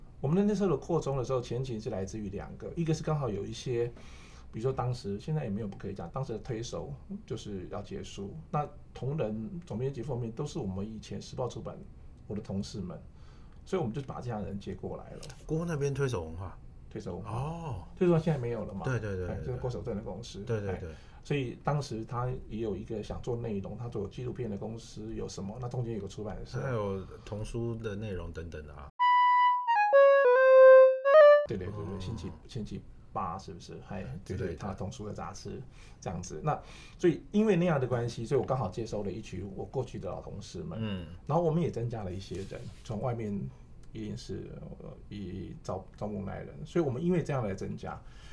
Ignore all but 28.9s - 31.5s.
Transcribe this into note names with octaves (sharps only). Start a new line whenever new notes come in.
B5
A#5
G#5
C#5
B4
C5
C#5
D#5
D5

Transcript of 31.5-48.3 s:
对对对对，星期星期。八是不是？还对对，他童书的杂志这样子。那所以因为那样的关系，所以我刚好接收了一群我过去的老同事们。嗯，然后我们也增加了一些人，从外面一定是以招招募来人，所以我们因为这样来增加。